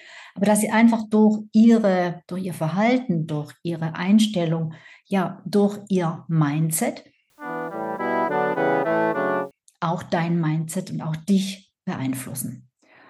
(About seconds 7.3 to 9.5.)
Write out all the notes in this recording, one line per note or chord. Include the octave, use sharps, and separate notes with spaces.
E3 B3 D4
A2 E3 G3
B2 G3 B3 E4
D3 F#3 B3 D4
C#3 E3 G3 B3
A2 E3 A3
C#3 F#3 A3 D4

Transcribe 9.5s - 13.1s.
auch dein Mindset und auch dich beeinflussen.